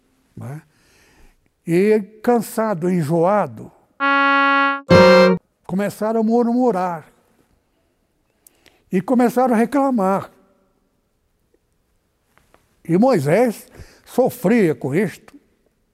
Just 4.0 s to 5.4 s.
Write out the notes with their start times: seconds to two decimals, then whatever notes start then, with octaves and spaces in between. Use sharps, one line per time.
4.01 C#4
4.90 F#3 G3 A#4 C5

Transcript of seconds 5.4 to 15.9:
começaram a murmurar. E começaram a reclamar. E Moisés sofria com isto,